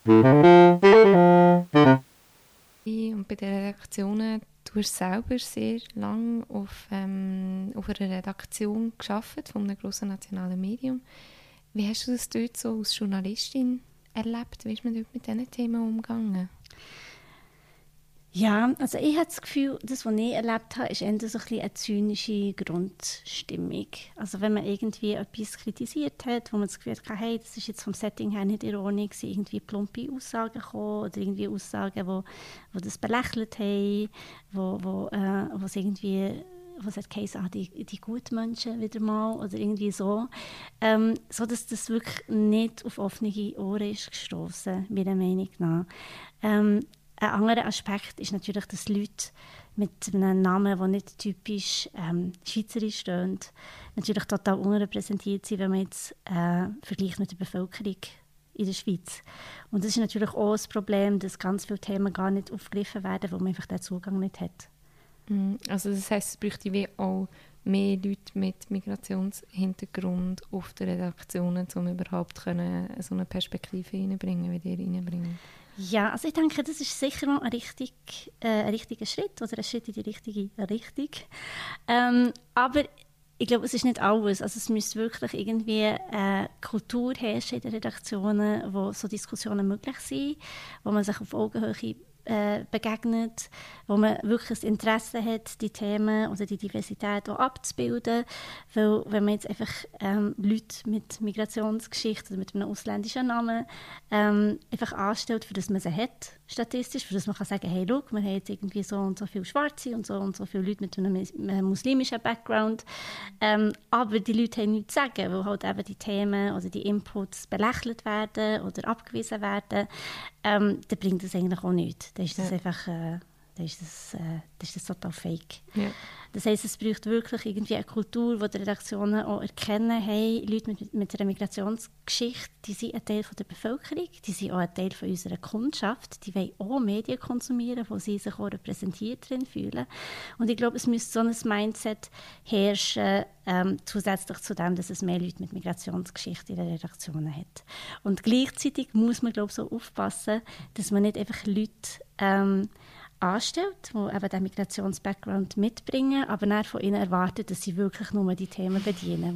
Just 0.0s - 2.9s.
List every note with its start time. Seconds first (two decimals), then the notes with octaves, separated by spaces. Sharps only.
0.08 A2
0.23 C3
0.33 D3
0.43 F3
0.84 G3
0.93 A3
1.04 G3
1.14 F3
1.75 D3
1.85 C3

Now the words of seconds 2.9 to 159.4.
und bei den Redaktionen. Du hast selber sehr lange auf, ähm, auf einer Redaktion geschafft von einem grossen nationalen Medium. Wie hast du das dort so als Journalistin erlebt? Wie ist man dort mit diesen Themen umgegangen? Ja, also ich habe das Gefühl, das, was ich erlebt habe, ist eher so ein eine zynische Grundstimmung. Also wenn man irgendwie etwas kritisiert hat, wo man das Gefühl hat, hey, das ist jetzt vom Setting her nicht Ordnung, sind irgendwie plumpe Aussagen gekommen oder irgendwie Aussagen, wo, wo das belächelt haben, wo, wo, äh, wo es irgendwie wo es hat geheißen, ah, die, die Gutmenschen wieder mal oder irgendwie so. Ähm, so, dass das wirklich nicht auf offene Ohren ist gestoßen, meiner Meinung nach. Ähm, ein anderer Aspekt ist natürlich, dass Leute mit einem Namen, der nicht typisch ähm, schweizerisch steht, natürlich total unrepräsentiert sind, wenn man jetzt äh, vergleicht mit der Bevölkerung in der Schweiz. Und das ist natürlich auch das Problem, dass ganz viele Themen gar nicht aufgegriffen werden, wo man einfach den Zugang nicht hat. Mhm. Also das heisst, es bräuchte wie auch mehr Leute mit Migrationshintergrund auf den Redaktionen, um überhaupt können, so eine Perspektive reinbringen, wie die reinbringen. Ja, also ich denke, das ist sicher noch ein, richtig, äh, ein richtiger Schritt oder ein Schritt in die richtige Richtung. Ähm, aber ich glaube, es ist nicht alles. Also es müsste wirklich irgendwie eine Kultur herrschen in den Redaktionen, wo so Diskussionen möglich sind, wo man sich auf Augenhöhe äh, begegnet, wo man wirklich ein Interesse hat, die Themen oder die Diversität auch abzubilden. Weil wenn man jetzt einfach ähm, Leute mit Migrationsgeschichte oder mit einem ausländischen Namen ähm, einfach anstellt, für das man sie hat, statistisch, für das man kann sagen, hey, schau, wir haben jetzt irgendwie so und so viele Schwarze und so und so viele Leute mit einem muslimischen Background. Ähm, aber die Leute haben nichts zu sagen, weil halt eben die Themen oder die Inputs belächelt werden oder abgewiesen werden. Ähm, dann bringt das eigentlich auch nichts. Dann ist das ja. einfach... Äh, dann ist das, äh, dann ist das total fake. Ja. Das heisst, es braucht wirklich irgendwie eine Kultur, wo die Redaktionen auch erkennen, hey, Leute mit, mit einer Migrationsgeschichte, die sind ein Teil von der Bevölkerung, die sind auch ein Teil von unserer Kundschaft, die wollen auch Medien konsumieren, wo sie sich auch repräsentiert drin fühlen. Und ich glaube, es müsste so ein Mindset herrschen, ähm, zusätzlich zu dem, dass es mehr Leute mit Migrationsgeschichte in den Redaktionen hat. Und gleichzeitig muss man, glaube ich, so aufpassen, dass man nicht einfach Leute ähm, anstellt, die eben den Migrations-Background mitbringen, aber dann von ihnen erwartet, dass sie wirklich nur die Themen bedienen.